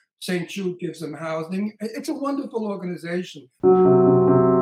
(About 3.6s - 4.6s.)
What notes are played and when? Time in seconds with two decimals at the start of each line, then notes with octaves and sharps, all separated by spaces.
3.63 F#3
3.85 C3
4.06 C3
4.27 C3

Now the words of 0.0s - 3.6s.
St. Jude gives them housing. It's a wonderful organization.